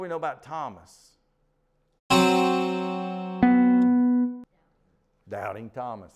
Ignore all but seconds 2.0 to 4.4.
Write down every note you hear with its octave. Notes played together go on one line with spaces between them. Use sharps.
F#3 C4
B3